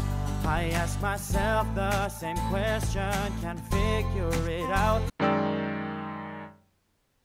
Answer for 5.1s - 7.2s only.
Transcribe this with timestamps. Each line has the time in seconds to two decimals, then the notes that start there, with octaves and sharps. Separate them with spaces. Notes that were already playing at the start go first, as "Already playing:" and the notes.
5.20 F#2 D#3 G#3 D5 G5 E6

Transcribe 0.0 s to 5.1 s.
I ask myself the same question, can't figure it out.